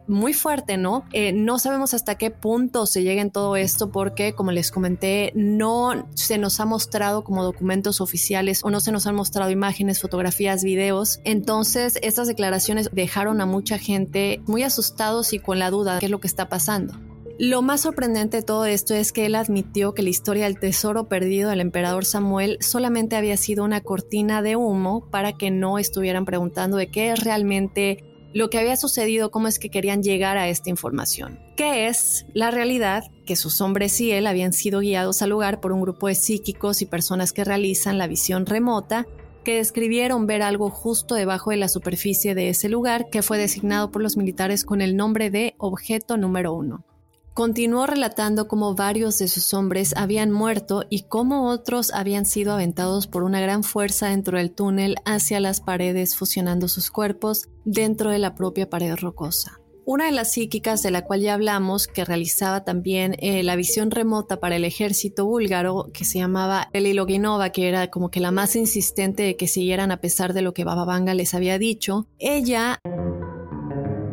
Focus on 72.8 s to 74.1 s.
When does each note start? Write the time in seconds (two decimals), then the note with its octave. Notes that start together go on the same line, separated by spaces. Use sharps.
72.85 F3
72.98 F2
73.22 B4
73.52 D2
73.71 C#3
73.85 G#2